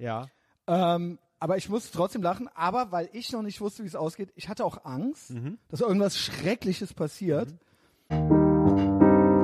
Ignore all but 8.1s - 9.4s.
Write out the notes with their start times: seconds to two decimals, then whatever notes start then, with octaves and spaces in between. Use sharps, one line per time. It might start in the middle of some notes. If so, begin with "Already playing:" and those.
Already playing: D#2
8.30 D#3 G3 D#4
8.65 G2
9.00 G3 C4 D#4